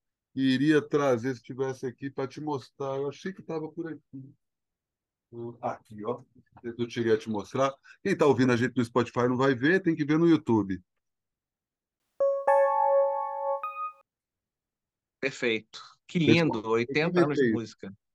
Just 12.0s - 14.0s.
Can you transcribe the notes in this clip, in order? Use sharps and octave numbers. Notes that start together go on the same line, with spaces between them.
C#5
C#5 G#5 A5 C#6
D#6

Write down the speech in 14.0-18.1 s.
Perfeito. Que lindo, 80 anos de música.